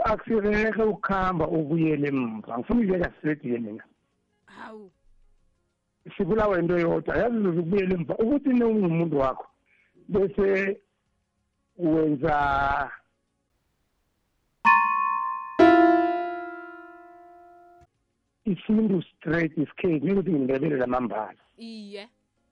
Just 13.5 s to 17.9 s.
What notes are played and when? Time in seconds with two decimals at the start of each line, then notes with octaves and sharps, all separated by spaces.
14.65 A#5 C6 C#6 A6 D#7
15.59 E4 F4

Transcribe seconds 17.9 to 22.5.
isintu straight isikhethi nekuthi ngindebele lamambala iye.